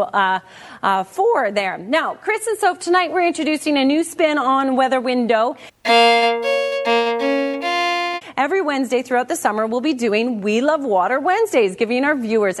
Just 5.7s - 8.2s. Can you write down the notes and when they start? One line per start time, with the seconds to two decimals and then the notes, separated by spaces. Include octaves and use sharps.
5.85 A#3 F5
6.44 C#5
6.85 A#3
7.20 C#4
7.63 F4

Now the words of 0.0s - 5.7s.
Uh, uh, four there. Now, Chris and Soph, tonight we're introducing a new spin on Weather Window.